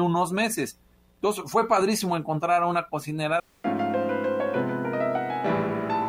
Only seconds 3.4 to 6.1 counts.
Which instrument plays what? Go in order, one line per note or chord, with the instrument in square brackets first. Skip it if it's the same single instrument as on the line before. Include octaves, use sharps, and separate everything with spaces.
[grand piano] G#2 F3 A3 C#4 [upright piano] F5
[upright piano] F5
C5
B4
C5
C#5
[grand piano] C3 F3 G#3 B3 [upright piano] B4
[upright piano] B4
A#4
D#5
E5
F#5
G#5
[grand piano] A#1 A2 E3 G3
[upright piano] A5